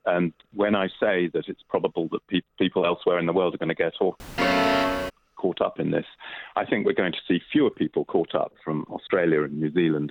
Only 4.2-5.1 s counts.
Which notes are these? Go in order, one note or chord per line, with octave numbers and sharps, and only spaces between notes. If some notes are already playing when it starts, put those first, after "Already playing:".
F#2 A3 B3 A4 C#5 F5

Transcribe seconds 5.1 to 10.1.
caught up in this, I think we're going to see fewer people caught up from Australia and New Zealand